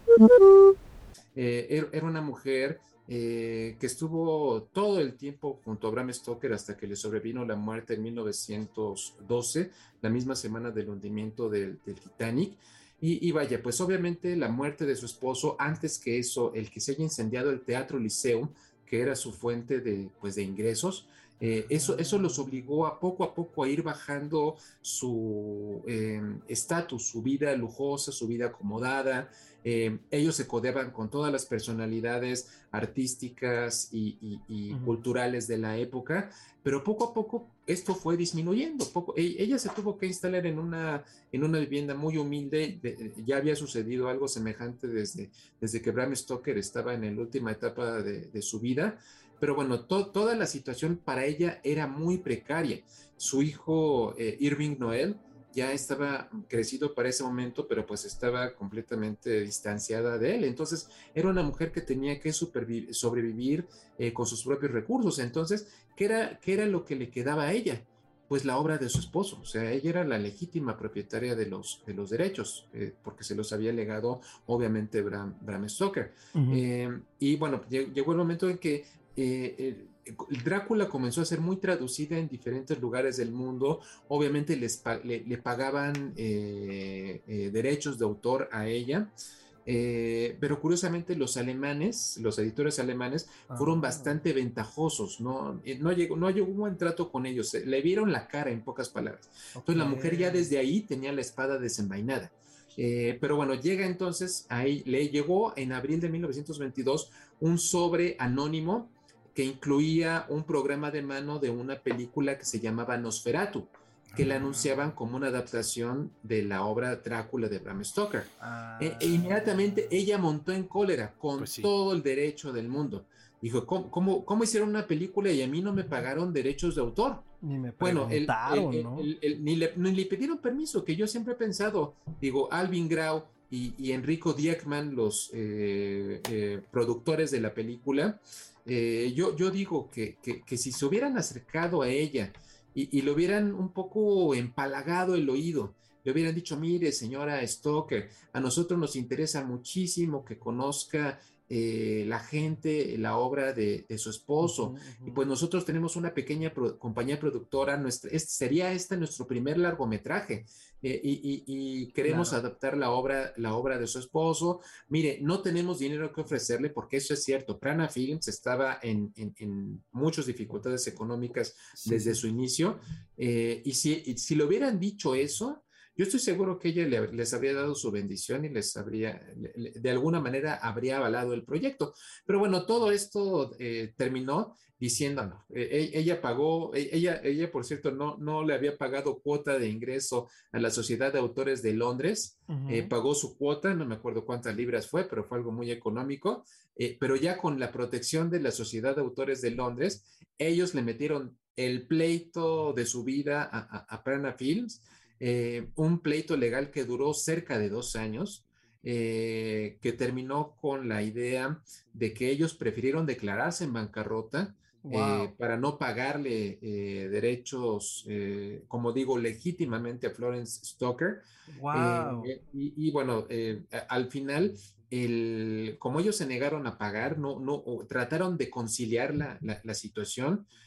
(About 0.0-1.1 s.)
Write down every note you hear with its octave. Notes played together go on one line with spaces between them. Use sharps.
A#4
A3
B4
G4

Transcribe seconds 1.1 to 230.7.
Eh, er, era una mujer eh, que estuvo todo el tiempo junto a Bram Stoker hasta que le sobrevino la muerte en 1912, la misma semana del hundimiento del, Titanic. Y, vaya, pues obviamente la muerte de su esposo, antes que eso, el que se haya incendiado el Teatro Liceum, que era su fuente de, pues, de ingresos, eh, eso, eso los obligó a poco a poco a ir bajando su em, estatus, su vida lujosa, su vida acomodada. Em, ellos se codeaban con todas las personalidades artísticas y, culturales de la época, pero poco a poco esto fue disminuyendo. Poco, e, ella se tuvo que instalar en una, en una vivienda muy humilde. ya había sucedido algo semejante desde, desde que Bram Stoker estaba en la última etapa de, su vida. Pero bueno, toda la situación para ella era muy precaria. Su hijo eh, Irving Noel ya estaba crecido para ese momento, pero pues estaba completamente distanciada de él. Entonces era una mujer que tenía que sobrevivir eh, con sus propios recursos. Entonces, ¿qué era, ¿qué era lo que le quedaba a ella? Pues la obra de su esposo, o sea, ella era la legítima propietaria de los, de los derechos, eh, porque se los había legado obviamente Bram, Stoker. y bueno, llegó el momento en que Drácula comenzó a ser muy traducida en diferentes lugares del mundo. Obviamente les, le, pagaban eh, eh, derechos de autor a ella. Eh, pero curiosamente los alemanes, los editores alemanes, fueron ah. bastante ventajosos, ¿no? No, llegó, no llegó un buen trato con ellos, le vieron la cara en pocas palabras. Entonces la mujer ya desde ahí tenía la espada desenvainada. pero bueno, llega entonces, ahí le llegó en abril de 1922 un sobre anónimo que incluía un programa de mano de una película que se llamaba Nosferatu, que la ah. anunciaban como una adaptación de la obra Drácula de Bram Stoker. Ah. E, e, inmediatamente ella montó en cólera con pues todo el derecho del mundo. Dijo, ¿cómo, ¿cómo, hicieron una película y a mí no me pagaron derechos de autor? Ni me bueno, ni, le, ni, le, pidieron permiso, que yo siempre he pensado, digo, Alvin Grau y, Enrico Diekman, los eh, eh, productores de la película, eh, yo, yo digo que, si se hubieran acercado a ella y, le hubieran un poco empalagado el oído le hubieran dicho, mire, señora Stoker, a nosotros nos interesa muchísimo que conozca eh, la gente, la obra de, su esposo. Y pues nosotros tenemos una pequeña compañía productora, nuestra, este, sería este nuestro primer largometraje eh, y, queremos adaptar la obra, la obra de su esposo. Mire, no tenemos dinero que ofrecerle porque eso es cierto. Prana Films estaba en, muchas dificultades económicas desde su inicio eh, y si, si le hubieran dicho eso, yo estoy seguro que ella les habría dado su bendición y les habría, de alguna manera, habría avalado el proyecto. Pero bueno, todo esto eh, terminó diciendo, no, eh, e, ella pagó, e, ella, ella, por cierto, no, no le había pagado cuota de ingreso a la Sociedad de Autores de Londres, eh, pagó su cuota, no me acuerdo cuántas libras fue, pero fue algo muy económico, pero ya con la protección de la Sociedad de Autores de Londres, ellos le metieron el pleito de su vida a, a Prana Films eh, un pleito legal que duró cerca de dos años, eh, que terminó con la idea de que ellos prefirieron declararse en bancarrota eh, para no pagarle derechos, como digo, legítimamente a Florence Stoker. Y, bueno, al final el, como ellos se negaron a pagar, no, no, trataron de conciliar la, la, situación.